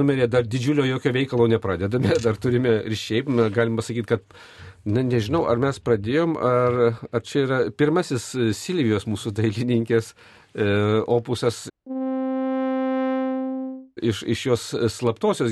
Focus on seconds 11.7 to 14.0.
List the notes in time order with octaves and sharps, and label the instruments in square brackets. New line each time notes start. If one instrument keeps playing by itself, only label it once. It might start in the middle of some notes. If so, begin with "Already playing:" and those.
[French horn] C4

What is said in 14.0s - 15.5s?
iš, iš jos slaptosios